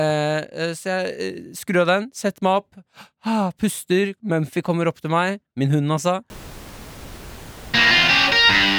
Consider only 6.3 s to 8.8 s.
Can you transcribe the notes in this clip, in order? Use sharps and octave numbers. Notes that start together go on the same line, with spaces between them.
E3 A#3
E2 F4
C#4 G4
A#4
G2